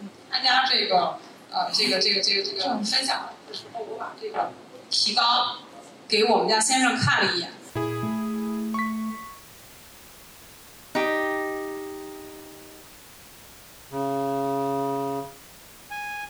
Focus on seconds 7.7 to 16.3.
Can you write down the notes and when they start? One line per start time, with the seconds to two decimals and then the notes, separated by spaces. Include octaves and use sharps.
7.75 A#2 E4 G#4
8.03 A3
8.74 C#6 B6
10.95 D#4 G4
13.91 C#3
15.91 G#5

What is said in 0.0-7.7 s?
参加这个呃，这个这个这个这个分享的时候，我把这个提纲给我们家先生看了一眼。